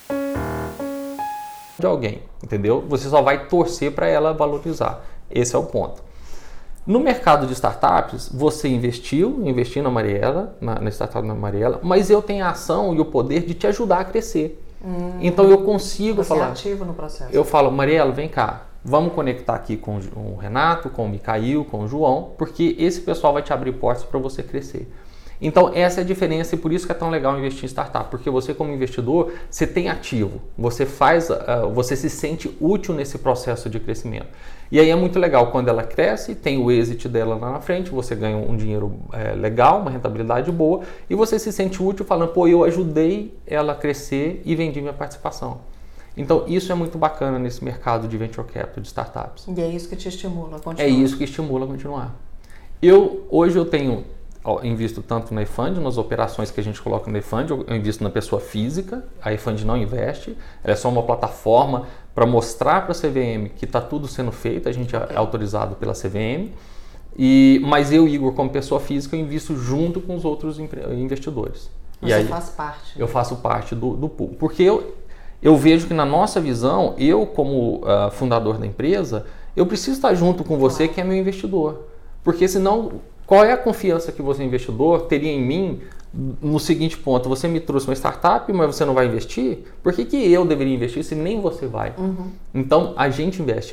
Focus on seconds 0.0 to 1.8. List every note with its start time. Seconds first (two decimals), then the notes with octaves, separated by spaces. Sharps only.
0.10 C#4
0.35 D#1
0.79 C#4
1.19 G#5